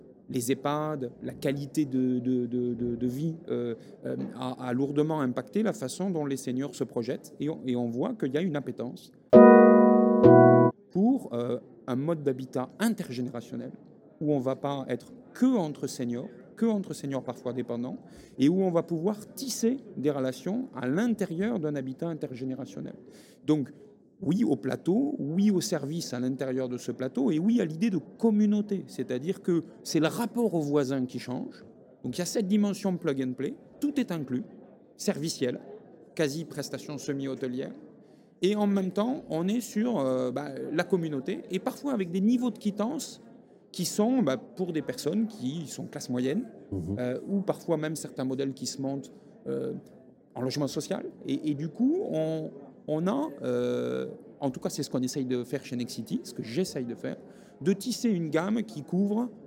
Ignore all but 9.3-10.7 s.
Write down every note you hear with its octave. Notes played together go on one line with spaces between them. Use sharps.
G#3 A#3 F#4 B4 D#5
B2 E4 F#4 B4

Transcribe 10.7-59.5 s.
pour un mode d'habitat intergénérationnel où on ne va pas être que entre seniors, que entre seniors parfois dépendants, et où on va pouvoir tisser des relations à l'intérieur d'un habitat intergénérationnel. Donc, oui au plateau, oui au service à l'intérieur de ce plateau, et oui à l'idée de communauté, c'est-à-dire que c'est le rapport aux voisins qui change. Donc il y a cette dimension plug and play, tout est inclus, serviciel, quasi prestation semi-hôtelière, et en même temps, on est sur euh, bah, la communauté, et parfois avec des niveaux de quittance qui sont bah, pour des personnes qui sont classe moyenne, mhm. euh, ou parfois même certains modèles qui se montent euh, en logement social. Et, du coup, on, on a, euh, en tout cas c'est ce qu'on essaye de faire chez Nexity, ce que j'essaye de faire, de tisser une gamme qui couvre